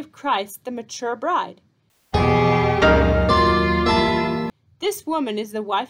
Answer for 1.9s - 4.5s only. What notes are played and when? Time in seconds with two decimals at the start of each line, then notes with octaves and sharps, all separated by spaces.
2.14 E2 B2 F3 G4 G#4
2.82 C#2 F#2 A#2 D#4 F5
3.29 D#2 F#3 A#3 F4 D5 C6
3.86 E3 G3 A#3 E5 A5 B5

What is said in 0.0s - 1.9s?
of Christ, the mature bride.